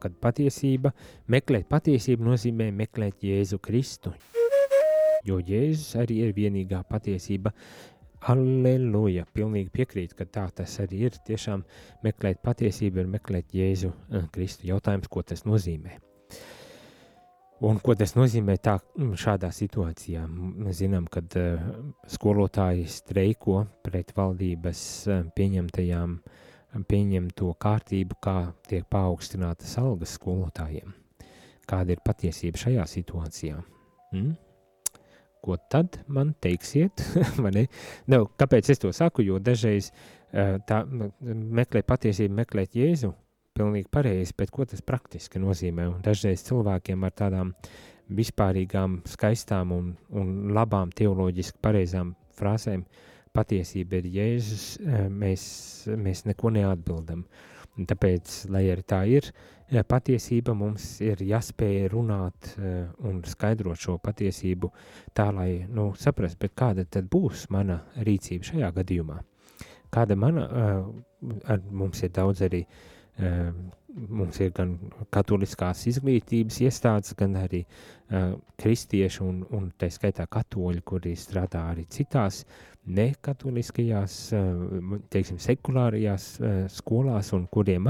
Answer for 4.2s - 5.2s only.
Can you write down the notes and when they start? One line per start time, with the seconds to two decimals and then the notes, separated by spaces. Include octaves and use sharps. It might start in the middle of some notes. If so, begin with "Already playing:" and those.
4.36 A#4
4.50 C#5
4.71 C#5
4.81 D#5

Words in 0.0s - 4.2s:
ka patiesība, meklēt patiesību nozīmē meklēt Jēzu Kristu,